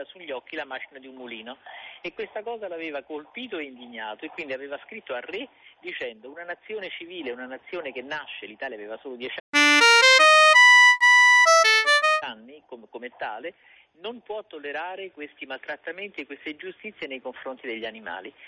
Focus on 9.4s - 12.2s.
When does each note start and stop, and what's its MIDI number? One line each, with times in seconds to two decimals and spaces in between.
9.54 9.77 62
9.81 10.00 70
10.02 10.18 72
10.19 10.52 75
10.55 10.91 83
11.01 11.44 83
11.46 11.63 76
11.64 11.80 69
11.86 11.97 74
12.03 12.16 75